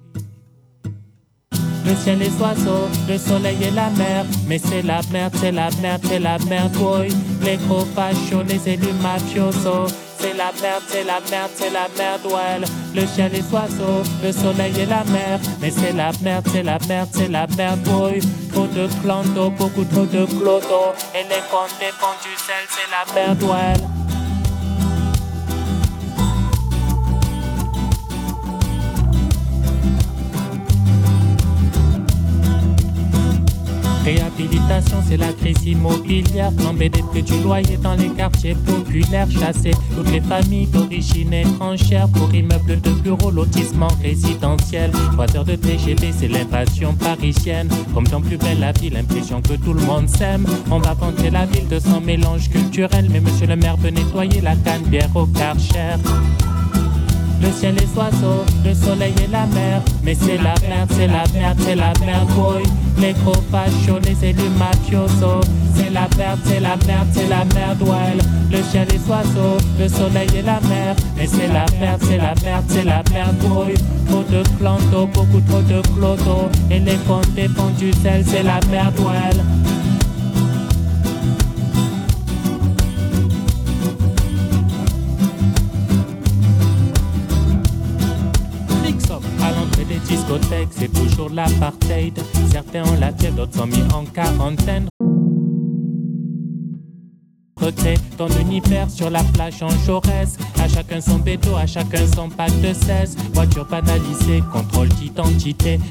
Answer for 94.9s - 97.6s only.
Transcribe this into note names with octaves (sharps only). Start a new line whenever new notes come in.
D#3 F3 F#3 A#3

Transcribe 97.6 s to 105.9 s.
Retrait ton univers sur la plage en Jaurès. À chacun son béto, à chacun son pack de 16. Voiture banalisée, contrôle d'identité.